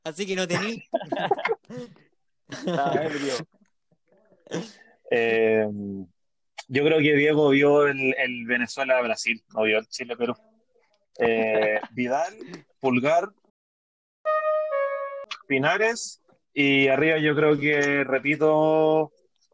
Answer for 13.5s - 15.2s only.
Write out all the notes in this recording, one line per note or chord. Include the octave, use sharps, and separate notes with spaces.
D#5
C#5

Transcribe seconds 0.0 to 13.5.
así que no tení. Ebrio. Eh, yo creo que Diego vio el, el Venezuela-Brasil, no vio el Chile-Perú. Eh, Vidal, Pulgar,